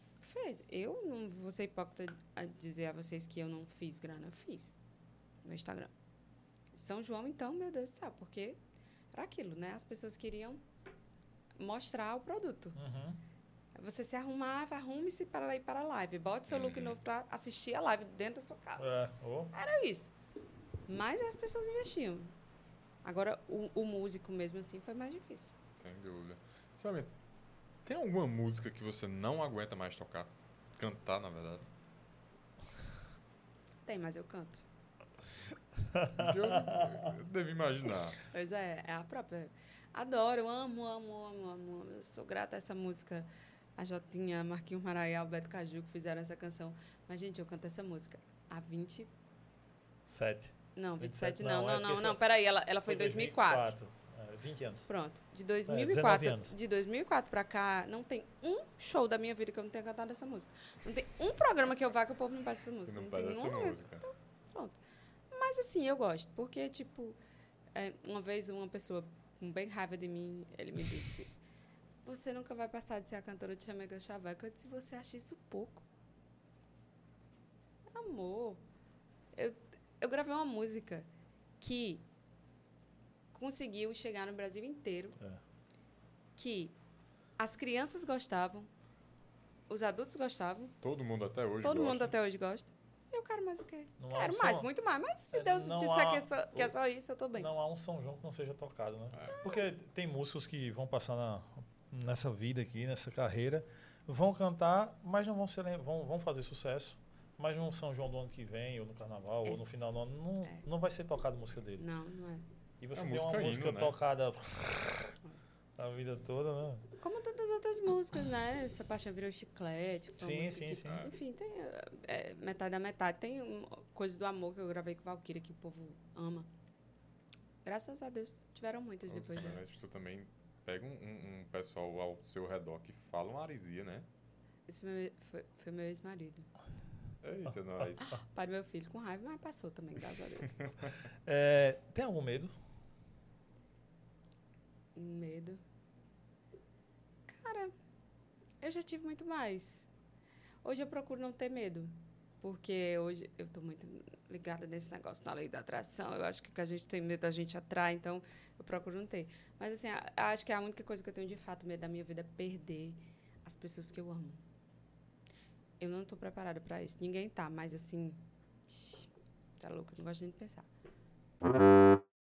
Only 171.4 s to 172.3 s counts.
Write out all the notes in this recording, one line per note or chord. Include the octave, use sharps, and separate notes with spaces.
F2
B2
C3
G2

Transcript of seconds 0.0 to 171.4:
fez. Eu não vou ser hipócrita a dizer a vocês que eu não fiz grana. Eu fiz no Instagram. São João, então, meu Deus do céu, porque era aquilo, né? As pessoas queriam mostrar o produto. Uhum. Você se arrumava, arrume-se para ir para a live. Bote seu look uhum. novo para assistir a live dentro da sua casa. É. Oh. Era isso. Mas as pessoas investiam. Agora, o, o, músico mesmo assim foi mais difícil. Sem dúvida. Sabe, tem alguma música que você não aguenta mais tocar? Cantar, na verdade? Tem, mas eu canto. Eu, devo imaginar. Pois é, é a própria. Adoro, amo, amo, amo, amo. Eu sou grata a essa música. A Jotinha, Marquinhos Maraia, Alberto Caju que fizeram essa canção. Mas, gente, eu canto essa música há 20. Sete. Não, 27 27 não, não, não, é não, não, peraí, ela, ela foi em 2004. 2004. É, 20 anos. Pronto, de 19 2004, anos. de 2004 pra cá, não tem um show da minha vida que eu não tenha cantado essa música. Não tem um programa que eu vá que o povo não peça essa música. não tem pede essa música. Pronto. Mas assim, eu gosto, porque, tipo, é, uma vez uma pessoa com bem raiva de mim, ele me disse: Você nunca vai passar de ser a cantora de Chamega Chaveca. Eu disse: Você acha isso pouco? Amor, eu, eu gravei uma música que conseguiu chegar no Brasil inteiro, É. que as crianças gostavam, os adultos gostavam, Todo mundo até hoje Todo gosta. mundo até hoje gosta. Eu quero mais o quê? Não quero um mais, som- muito mais. Mas se É, Deus não disser há- que é, só, que é só isso, eu tô bem. Não há um São João que não seja tocado, né? É. Porque tem músicos que vão passar na- nessa vida aqui, nessa carreira, vão cantar, mas não vão ser vão, vão fazer sucesso. Mas no São João do ano que vem, ou no Carnaval, É. ou no final do ano, não, É. não vai ser tocada a música dele. Não, não é. E você É tem música uma hino, música né? tocada a vida toda, né? Como tantas outras músicas, né? Essa paixão virou chiclete. Sim, sim, que- sim. Enfim, tem é, metade da metade. Tem um, coisas do amor que eu gravei com Valkyria que o povo ama. Graças a Deus, tiveram muitas Nossa, depois. mas tu também pega um, um- um pessoal ao seu redor que fala uma arisia, né? Esse foi meu, foi, foi meu ex-marido. Eita, nós. Pai do meu filho, com raiva, mas passou também, graças a Deus. É, tem algum medo? Medo. Cara, eu já tive muito mais. Hoje eu procuro não ter medo. Porque hoje eu estou muito ligada nesse negócio da lei da atração. Eu acho que que a gente tem medo, a gente atrai, então eu procuro não ter. Mas, assim, acho que a única coisa que eu tenho de fato medo da minha vida é perder as pessoas que eu amo. Eu não estou preparada para isso. Ninguém tá, mas assim. Tá louco, eu não gosto nem de pensar.